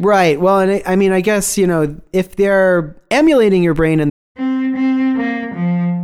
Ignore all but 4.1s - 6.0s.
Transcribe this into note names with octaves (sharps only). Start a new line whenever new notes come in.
C4
C4
A#3
F3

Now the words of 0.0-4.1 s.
Right. Well, and I, I mean, I guess, you know, if they're emulating your brain and